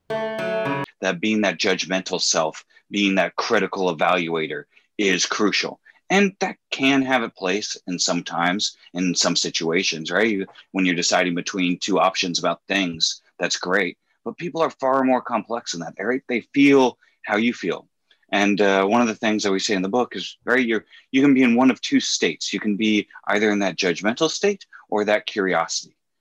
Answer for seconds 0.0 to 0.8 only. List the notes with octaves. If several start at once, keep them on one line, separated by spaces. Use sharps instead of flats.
A3
F#3
C#3